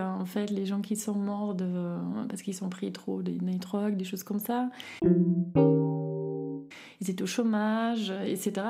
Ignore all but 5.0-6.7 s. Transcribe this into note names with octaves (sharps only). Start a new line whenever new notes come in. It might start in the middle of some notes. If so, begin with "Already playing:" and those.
F3 F#3 E4
D#3 C#4 G4 A#4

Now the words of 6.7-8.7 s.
ils étaient au chômage, etc.